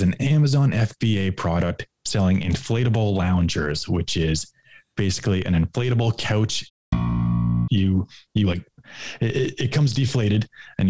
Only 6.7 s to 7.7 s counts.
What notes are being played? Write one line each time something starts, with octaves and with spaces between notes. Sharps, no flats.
A#1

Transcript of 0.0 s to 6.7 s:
an Amazon FBA product selling inflatable loungers, which is basically an inflatable couch.